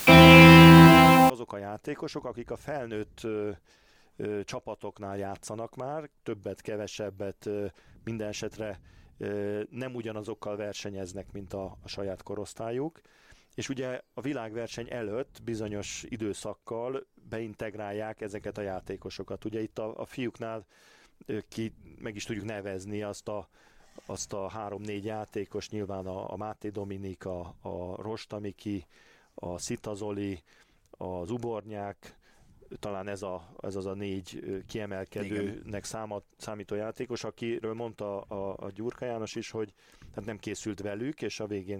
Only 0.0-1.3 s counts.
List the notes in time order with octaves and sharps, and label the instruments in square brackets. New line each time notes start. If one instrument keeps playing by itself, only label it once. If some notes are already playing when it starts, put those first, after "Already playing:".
[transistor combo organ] E2 E3 [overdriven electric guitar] C4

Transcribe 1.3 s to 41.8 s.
azok a játékosok, akik a felnőtt ö, ö, csapatoknál játszanak már, többet, kevesebbet, ö, minden esetre nem ugyanazokkal versenyeznek, mint a, a saját korosztályuk, és ugye a világverseny előtt bizonyos időszakkal beintegrálják ezeket a játékosokat. Ugye itt a, a fiúknál ki meg is tudjuk nevezni azt a azt a három-négy játékos, nyilván a, a Máté Dominik, a, a Rostamiki, a Szitazoli, az Ubornyák, talán ez, a, ez az a négy kiemelkedőnek számat, számító játékos, akiről mondta a, a Gyurka János is, hogy hát nem készült velük, és a végén